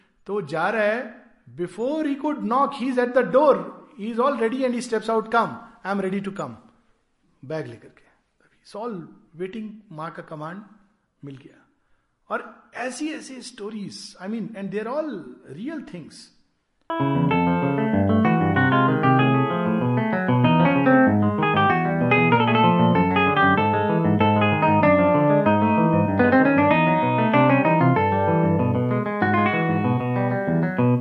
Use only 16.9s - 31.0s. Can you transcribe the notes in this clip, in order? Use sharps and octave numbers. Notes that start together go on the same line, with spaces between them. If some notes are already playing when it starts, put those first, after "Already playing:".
Already playing: E4
C#3
E2
F2 A4
F3
C#3
A3
G2
A3
E3 F#4
G2
C3 F#4
G#3 F4
D#3
C3 G4
A2 G#4
A3
F3
A2
B2
A3
F#3
B2
E2 D#4
F3
C#4
C#3
C4
A3
G#2
G#3
D#3 G#4
G#2 G4
E2 F#4
G3
B2
G#4
E2
A#2 A#4
A4
A3 G#4
A4
F3
A#2
F#2 A4
F#3
G#4
D3
G4
F#2
G#2 A4
G#3
E3
G#2
G#2 A4
G#3
G#4
D#3
D#4
G#2
F#2 D4
F3
D3
G#3
G#2 D#4
A3
E3
G#2
G2
G#3 B3
C4
D#3
C#4
G2 D4
E2 D#4
F#3
B2
A3
C3 D4
G3 C#4
E3 D#4
C3 F4
G2 A4
G3
E3
G2
B2
B2
G#3
G#3
G#2 F#4
G#3 F4
F#4
E3
G#2
B2
B2
G3
G3
E2
F#3
B2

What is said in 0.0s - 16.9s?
तो जा रहा है। Before he could knock he is at the door he is all ready and he steps out come I am ready to come bag लेकर के। ऑल वेटिंग माँ का कमांड मिल गया। और ऐसी ऐसी stories I mean and they're all real things